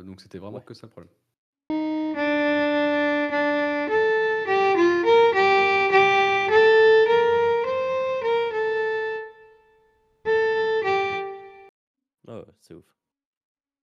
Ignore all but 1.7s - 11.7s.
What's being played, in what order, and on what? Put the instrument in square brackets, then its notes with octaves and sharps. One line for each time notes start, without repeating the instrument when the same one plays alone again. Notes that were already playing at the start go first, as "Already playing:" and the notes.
Already playing: [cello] D#4
D4
D4
A4
G4
F4
A#4
G4
G4
A4
A#4
C5
A#4
A4
A4
G4